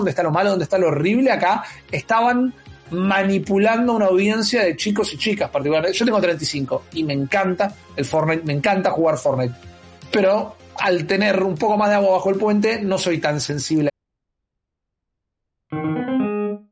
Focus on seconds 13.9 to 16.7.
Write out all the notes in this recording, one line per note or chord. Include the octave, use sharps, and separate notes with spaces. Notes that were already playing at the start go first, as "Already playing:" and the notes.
D#3
D#3
B3
C4
G#3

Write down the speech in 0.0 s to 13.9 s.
¿Dónde está lo malo? ¿Dónde está lo horrible? Acá estaban manipulando una audiencia de chicos y chicas particularmente. Yo tengo 35 y me encanta el Fortnite, me encanta jugar Fortnite. Pero al tener un poco más de agua bajo el puente, no soy tan sensible